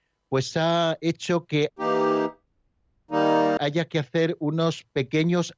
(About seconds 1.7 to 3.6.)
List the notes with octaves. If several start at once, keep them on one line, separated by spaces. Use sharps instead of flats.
E3 A#3 D#4 G4
D#3 G3 A#3 D#4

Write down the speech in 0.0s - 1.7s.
pues ha hecho que